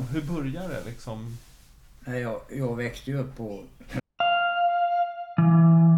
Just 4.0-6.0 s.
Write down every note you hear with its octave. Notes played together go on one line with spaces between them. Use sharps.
F5
E3